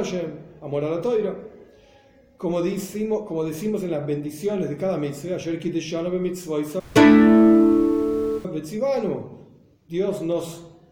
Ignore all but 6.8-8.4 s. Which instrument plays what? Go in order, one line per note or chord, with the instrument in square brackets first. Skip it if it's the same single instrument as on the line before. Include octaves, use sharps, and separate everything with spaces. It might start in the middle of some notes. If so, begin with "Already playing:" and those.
[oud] A3 D4 E4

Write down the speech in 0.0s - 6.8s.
Hashem, amor a la Toira. Como decimos, como decimos en las bendiciones de cada mitzvah,